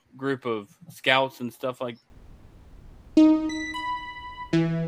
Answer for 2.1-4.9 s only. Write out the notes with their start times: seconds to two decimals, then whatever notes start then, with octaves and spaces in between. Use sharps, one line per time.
3.17 D#4
3.49 B6
3.74 B5
4.53 E3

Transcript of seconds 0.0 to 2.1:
group of scouts and stuff like.